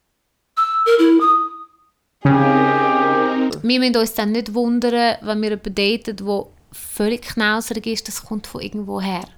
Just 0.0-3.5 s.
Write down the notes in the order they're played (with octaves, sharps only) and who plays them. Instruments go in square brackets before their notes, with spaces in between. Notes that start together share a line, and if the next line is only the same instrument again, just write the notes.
[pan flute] E6
A#4
E4
D#6
[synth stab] C#3 [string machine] C4 D#4 A#4 [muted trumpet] G4 [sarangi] G#4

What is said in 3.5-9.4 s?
Und wir müssen uns dann nicht wundern, wenn wir jemanden daten, der völlig knauserig ist, das kommt von irgendwo her.